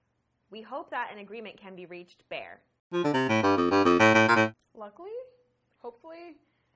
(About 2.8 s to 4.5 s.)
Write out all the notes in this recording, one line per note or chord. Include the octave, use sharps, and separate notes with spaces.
F3
D3
C3
A2
G2
F2
G2
F2
A2
A2
A#2
A2